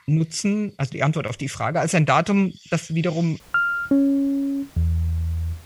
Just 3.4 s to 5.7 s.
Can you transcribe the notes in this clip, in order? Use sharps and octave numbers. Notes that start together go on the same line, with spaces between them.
F6
C#4
E2